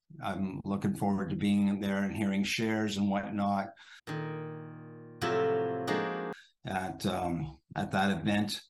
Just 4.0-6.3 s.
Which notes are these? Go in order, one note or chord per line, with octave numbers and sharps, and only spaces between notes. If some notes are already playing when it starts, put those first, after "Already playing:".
A#2 D#3
A2 C3 F3 F#3 F4 E5
F3 G#3 A#3 D4 D#4 F#4